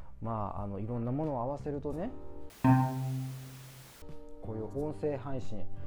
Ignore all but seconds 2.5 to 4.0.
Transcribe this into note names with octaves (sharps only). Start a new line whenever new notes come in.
C3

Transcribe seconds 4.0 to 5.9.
こういう音声配信